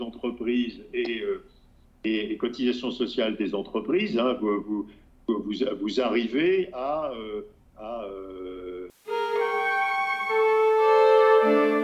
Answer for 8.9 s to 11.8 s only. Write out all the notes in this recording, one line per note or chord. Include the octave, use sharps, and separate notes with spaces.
G#4 A#4
G5 C#6
A4
C5 D5
A3 D4 D5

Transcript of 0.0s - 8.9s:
entreprises et, euh, et, cotisations sociales des entreprises, hein, vous, vous arrivez à, euh, à